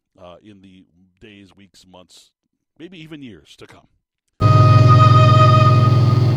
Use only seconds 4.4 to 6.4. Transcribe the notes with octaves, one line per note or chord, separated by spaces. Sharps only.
G#2 B2 D3 D#5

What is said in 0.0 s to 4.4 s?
uh, in the days, weeks, months, maybe even years to come.